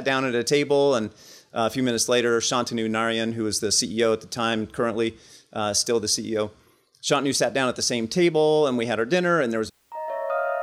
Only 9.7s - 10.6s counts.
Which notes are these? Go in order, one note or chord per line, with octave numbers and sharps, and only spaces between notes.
D#5 A#5
C#5 E5
D#5 F5 D#6 F6
C#5 E5 D#6